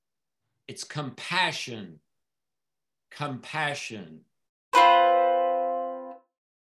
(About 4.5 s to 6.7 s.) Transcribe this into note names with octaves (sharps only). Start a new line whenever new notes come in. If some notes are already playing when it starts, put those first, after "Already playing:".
C4 F4 B4 C5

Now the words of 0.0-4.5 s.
it's compassion. Compassion.